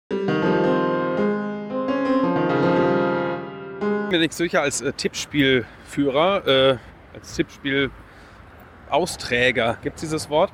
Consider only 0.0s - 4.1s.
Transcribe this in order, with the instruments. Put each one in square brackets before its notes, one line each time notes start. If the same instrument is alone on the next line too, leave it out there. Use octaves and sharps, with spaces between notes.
[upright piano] G3
D#3
F3
G3
C4
G#3
C4
C#4
C4
F3
D#3
C#3
F3
G3
G#3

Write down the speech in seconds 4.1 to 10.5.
mir nicht sicher als äh, Tippspielführer, äh, als Tippspiel-Austräger, gibt es dieses Wort?